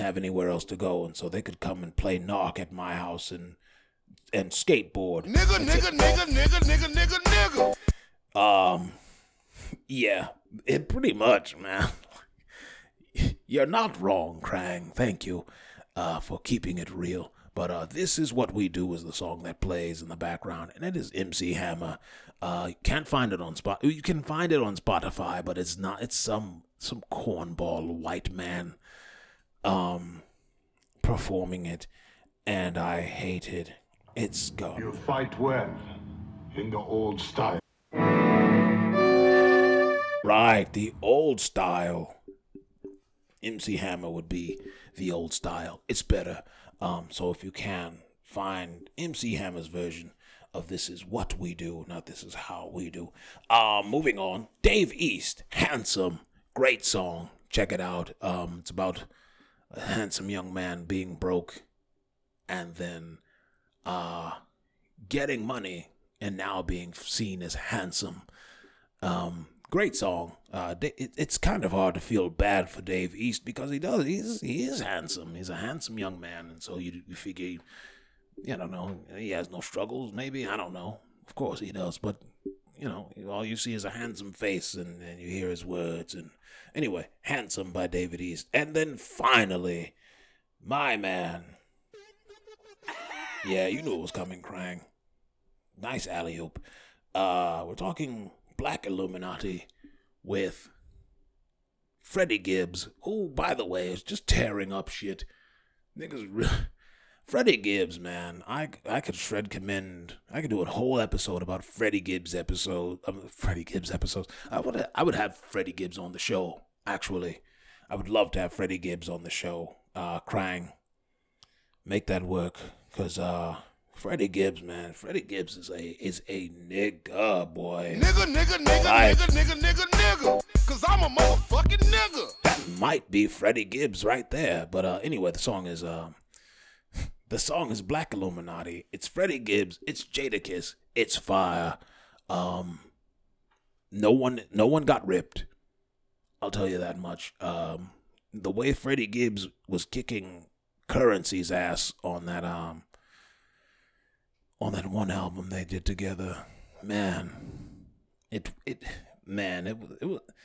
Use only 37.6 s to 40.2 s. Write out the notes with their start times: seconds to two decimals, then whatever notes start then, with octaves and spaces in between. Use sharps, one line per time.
37.94 D#2 A2 D3 E3 F#3 B3
38.94 C4 F#4 D5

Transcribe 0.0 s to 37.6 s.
have anywhere else to go, and so they could come and play knock at my house and and skateboard. Nigga, nigga, nigga, nigga, nigga, nigga, nigga. Um, yeah, it pretty much, man. You're not wrong, Krang. Thank you, uh, for keeping it real. But uh, this is what we do is the song that plays in the background, and it is MC Hammer. Uh, you can't find it on Spot. You can find it on Spotify, but it's not. It's some some cornball white man, um, performing it, and I hate it. It's gone. You fight well in the old style.